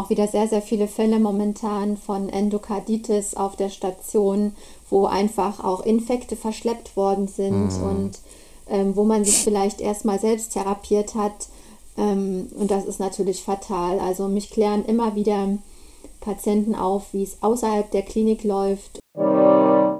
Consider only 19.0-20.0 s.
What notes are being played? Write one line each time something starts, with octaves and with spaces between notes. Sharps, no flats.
C3 D#3 G3 A#3 C#5 D5